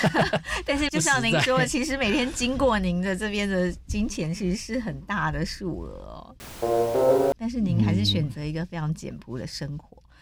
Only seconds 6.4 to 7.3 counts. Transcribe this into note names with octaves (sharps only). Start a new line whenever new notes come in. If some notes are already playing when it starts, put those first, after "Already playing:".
A#2
C3
C#3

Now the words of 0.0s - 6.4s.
但是就像您说，其实每天经过您的这边的金钱，其实是很大的数额哦。